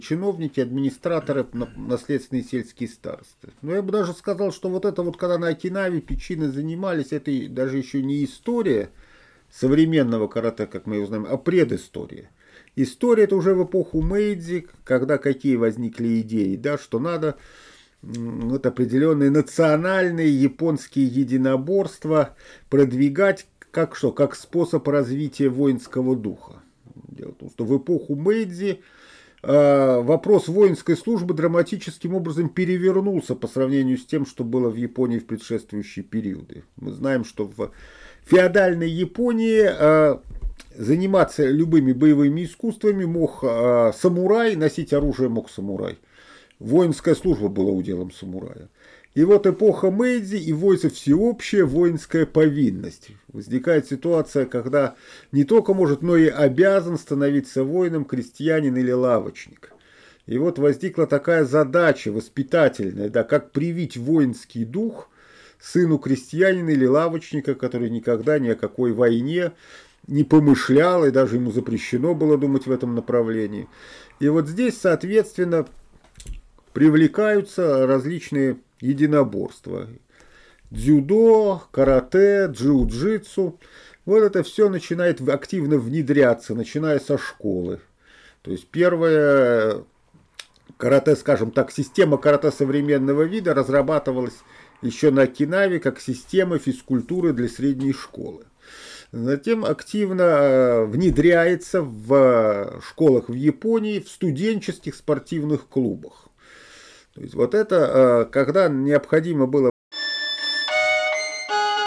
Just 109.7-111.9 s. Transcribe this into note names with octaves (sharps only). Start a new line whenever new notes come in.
A6
A6
D#5 F#5
C7
G#4 F#6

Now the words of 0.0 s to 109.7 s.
чиновники, администраторы, наследственные сельские старосты. Но я бы даже сказал, что вот это вот, когда на Окинаве печины занимались, это даже еще не история современного карате, как мы его знаем, а предыстория. История это уже в эпоху Мэйдзи, когда какие возникли идеи, да, что надо вот определенные национальные японские единоборства продвигать как что, как способ развития воинского духа. Дело в том, что в эпоху Мэйдзи э, вопрос воинской службы драматическим образом перевернулся по сравнению с тем, что было в Японии в предшествующие периоды. Мы знаем, что в феодальной Японии э, заниматься любыми боевыми искусствами мог э, самурай, носить оружие мог самурай. Воинская служба была уделом самурая. И вот эпоха Мэйдзи и вводится всеобщая воинская повинность. Возникает ситуация, когда не только может, но и обязан становиться воином крестьянин или лавочник. И вот возникла такая задача воспитательная, да, как привить воинский дух сыну крестьянина или лавочника, который никогда ни о какой войне не помышлял, и даже ему запрещено было думать в этом направлении. И вот здесь, соответственно, привлекаются различные единоборства. Дзюдо, карате, джиу-джитсу. Вот это все начинает активно внедряться, начиная со школы. То есть первое карате, скажем так, система карате современного вида разрабатывалась еще на Окинаве как система физкультуры для средней школы. Затем активно э, внедряется в школах в Японии, в студенческих спортивных клубах. То есть вот это, э, когда необходимо было